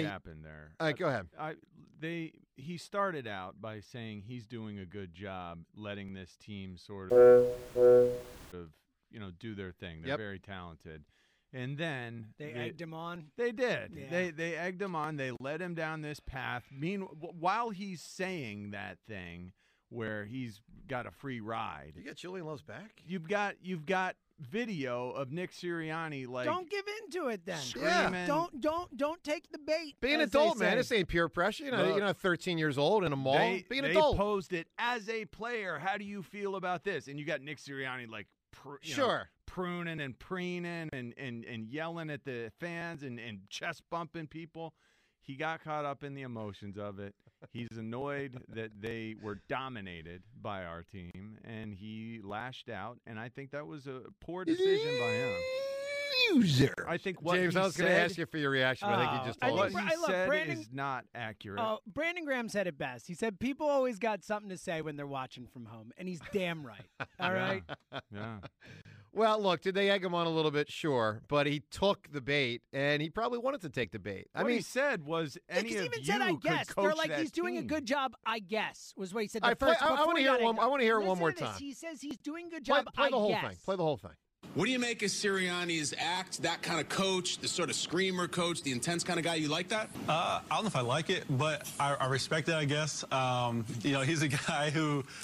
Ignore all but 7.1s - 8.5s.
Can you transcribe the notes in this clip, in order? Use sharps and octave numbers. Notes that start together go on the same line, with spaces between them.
B2
B2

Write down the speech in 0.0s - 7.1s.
happened there. All right, go ahead. I they he started out by saying he's doing a good job letting this team sort